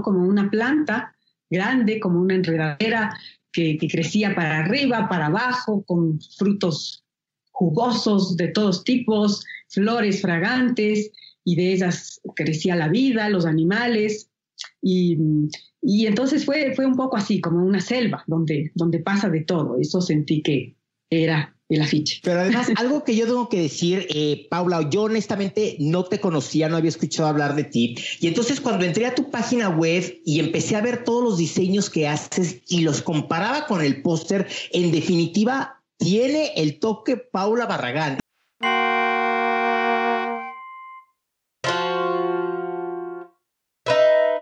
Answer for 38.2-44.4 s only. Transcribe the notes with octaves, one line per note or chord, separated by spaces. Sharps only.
A#3 F#4 G5 C6 C7 F#7
F3 F4 F#4
D#4 B4 E5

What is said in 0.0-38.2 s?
Como una planta grande, como una enredadera que, crecía para arriba, para abajo, con frutos jugosos de todos tipos, flores fragantes, y de ellas crecía la vida, los animales. Y, entonces fue, fue un poco así, como una selva, donde, donde pasa de todo. Eso sentí que era el afiche. Pero además, algo que yo tengo que decir, eh, Paula, yo honestamente no te conocía, no había escuchado hablar de ti. Y entonces cuando entré a tu página web y empecé a ver todos los diseños que haces y los comparaba con el póster, en definitiva, tiene el toque Paula Barragán,